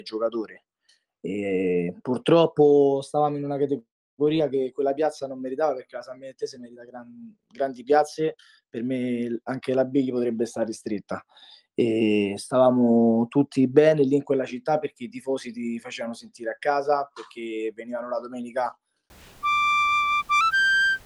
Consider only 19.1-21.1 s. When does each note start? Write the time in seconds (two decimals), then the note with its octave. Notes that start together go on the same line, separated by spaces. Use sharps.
19.43 D6
20.29 D6
20.41 E6
20.52 G6